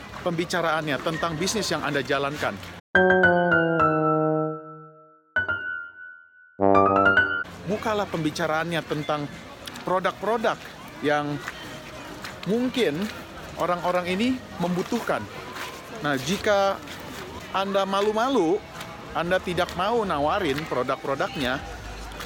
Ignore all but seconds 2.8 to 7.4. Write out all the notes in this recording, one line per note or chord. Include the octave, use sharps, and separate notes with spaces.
F#3 G6
G6
F3 F#6
E3 F6
D#3 E6
F#6
F6
G2
D6
G2 D#6
E6
F6
F#6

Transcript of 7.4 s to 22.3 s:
Bukalah pembicaraannya tentang produk-produk yang mungkin orang-orang ini membutuhkan Nah, jika Anda malu-malu, Anda tidak mau nawarin produk-produknya,